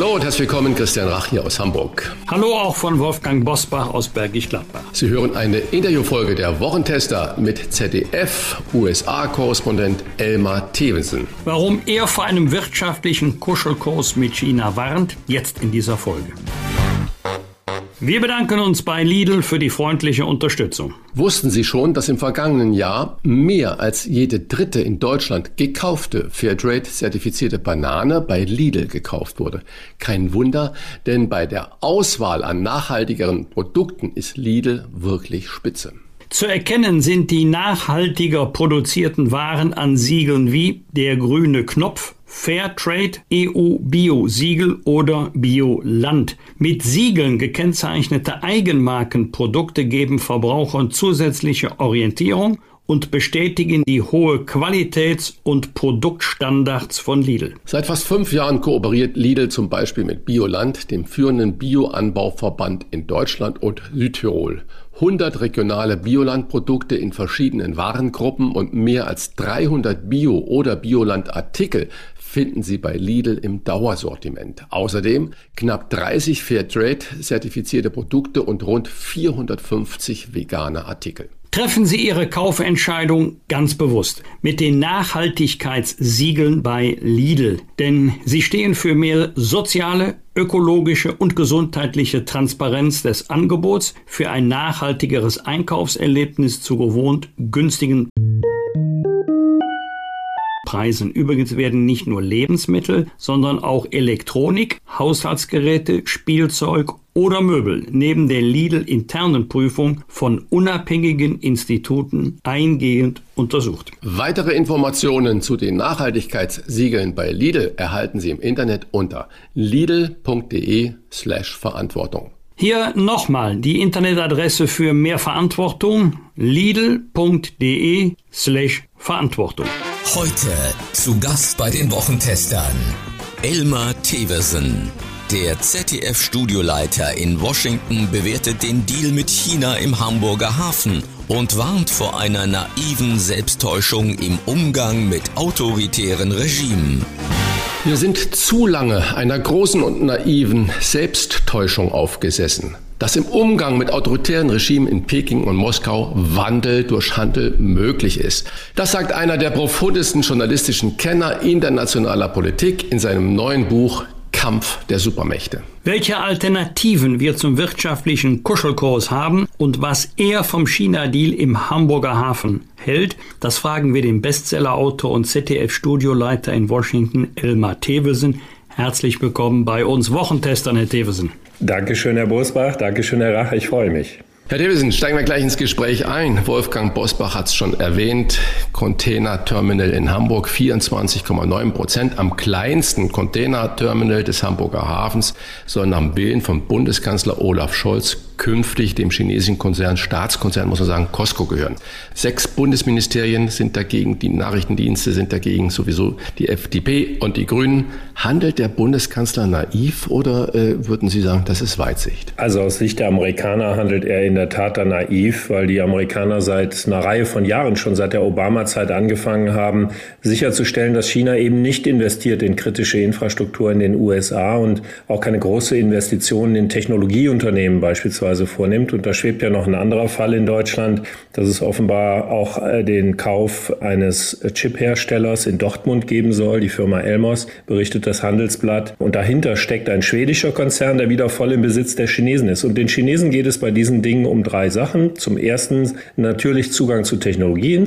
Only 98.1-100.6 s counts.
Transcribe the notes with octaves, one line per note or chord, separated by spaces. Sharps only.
A2
A#4
D#3
G4
D#4
F#5
A5